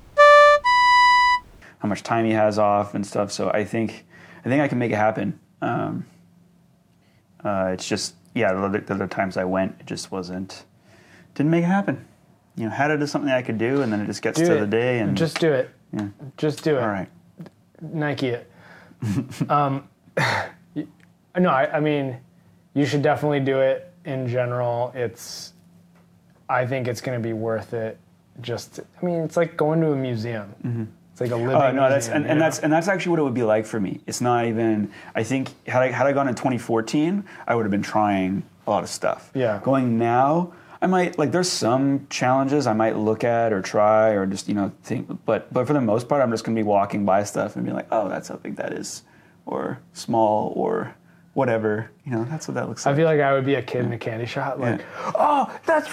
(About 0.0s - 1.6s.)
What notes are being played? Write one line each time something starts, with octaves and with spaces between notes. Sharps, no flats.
D5
B5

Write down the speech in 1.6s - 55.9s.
how much time he has off and stuff. So I think I think I can make it happen. Um, uh, it's just yeah the other, the other times I went it just wasn't didn't make it happen. You know had it as something I could do and then it just gets Do to it. the day and Just do it. yeah Just do it. all right Nike it. um, no, I, I mean, you should definitely do it. In general, it's. I think it's going to be worth it. Just, I mean, it's like going to a museum. It's like a living. Oh no, that's museum, and, and that's and that's actually what it would be like for me. It's not even. I think had I had I gone in 2014, I would have been trying a lot of stuff. Yeah. Going now, I might like. There's some challenges I might look at or try or just you know think, but but for the most part, I'm just gonna be walking by stuff and be like, oh, that's how big that is, or small, or whatever. You know, that's what that looks like. I feel like I would be a kid in a candy shop, like, oh, that's